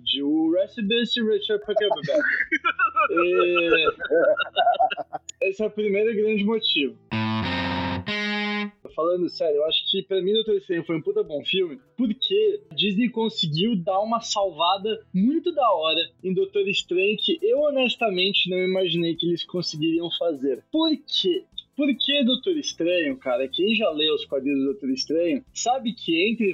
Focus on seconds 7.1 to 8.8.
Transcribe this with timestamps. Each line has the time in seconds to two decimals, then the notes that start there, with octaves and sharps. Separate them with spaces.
7.13 A2
7.42 F#2 C4
8.08 G#3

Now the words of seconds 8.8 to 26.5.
Falando sério, eu acho que pra mim Doutor Estranho foi um puta bom filme, porque a Disney conseguiu dar uma salvada muito da hora em Doutor Estranho que eu honestamente não imaginei que eles conseguiriam fazer. Por quê? Porque Doutor Estranho, cara, quem já leu os quadrinhos do Doutor Estranho, sabe que entre